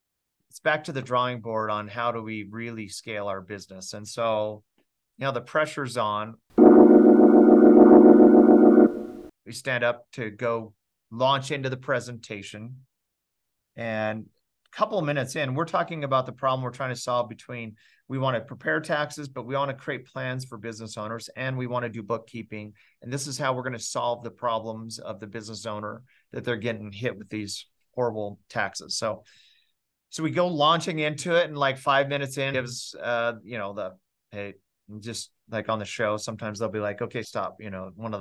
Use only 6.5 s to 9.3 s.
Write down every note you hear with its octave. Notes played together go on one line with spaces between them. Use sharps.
A3 B3 D4 D#4 F4 F#4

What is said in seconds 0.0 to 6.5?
it's back to the drawing board on how do we really scale our business. And so, now the pressure's on.